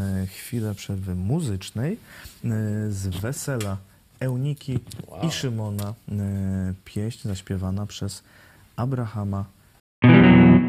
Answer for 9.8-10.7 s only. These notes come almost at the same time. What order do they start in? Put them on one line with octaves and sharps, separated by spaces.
B2 E3 G3 F2 F#3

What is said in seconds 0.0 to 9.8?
chwilę przerwy muzycznej z wesela Euniki i Szymona. e, Pieśń zaśpiewana przez Abrahama